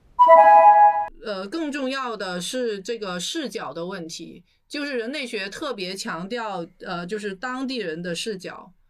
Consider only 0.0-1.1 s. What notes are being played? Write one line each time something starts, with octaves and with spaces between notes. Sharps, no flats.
B5
E5
G#5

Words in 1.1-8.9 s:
呃，更重要的是这个视角的问题，就是人类学特别强调，呃，就是当地人的视角。